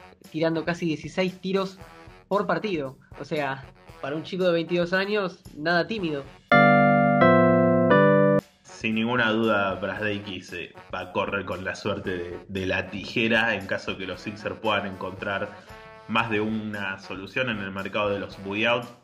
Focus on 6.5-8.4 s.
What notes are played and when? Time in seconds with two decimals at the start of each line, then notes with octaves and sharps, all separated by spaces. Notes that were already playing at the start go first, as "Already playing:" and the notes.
6.52 D3 G3 B3 D5 F5
7.21 A2 F3 B3 F4 C5 E5
7.90 D3 G3 D4 B4 D5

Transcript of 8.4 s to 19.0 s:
Sin ninguna duda, Brasdeikis se va a correr con la suerte de, la tijera en caso de que los Sixers puedan encontrar más de una solución en el mercado de los buyout